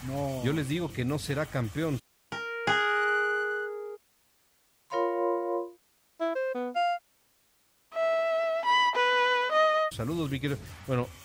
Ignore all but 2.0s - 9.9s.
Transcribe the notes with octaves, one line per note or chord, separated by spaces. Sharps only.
A#4
G#4 A#4 F#6
F4 A#4 C#5 F5 B5 C6
E4
C5
B3
F5
E5
B5
B4
D#5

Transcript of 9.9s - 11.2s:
Saludos, mi querido. Bueno,